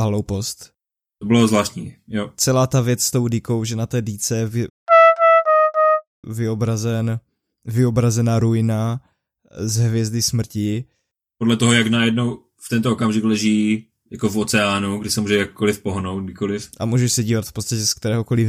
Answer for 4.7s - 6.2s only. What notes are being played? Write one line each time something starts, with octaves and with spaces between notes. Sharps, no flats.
E5
E5
D#5
D#5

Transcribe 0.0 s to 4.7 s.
hloupost. To bylo zvláštní, jo. Celá ta věc s tou dýkou, že na té dýce je vy,